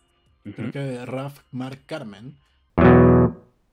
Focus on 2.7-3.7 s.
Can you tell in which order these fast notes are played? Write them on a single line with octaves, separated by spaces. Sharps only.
E2 F#3 B2